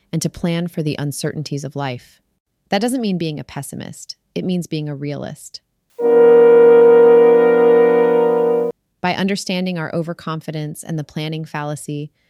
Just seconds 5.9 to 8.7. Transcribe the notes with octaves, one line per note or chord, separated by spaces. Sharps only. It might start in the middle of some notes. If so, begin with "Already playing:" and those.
F3 B3 D4 A#4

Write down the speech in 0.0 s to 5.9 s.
and to plan for the uncertainties of life. That doesn't mean being a pessimist, it means being a realist.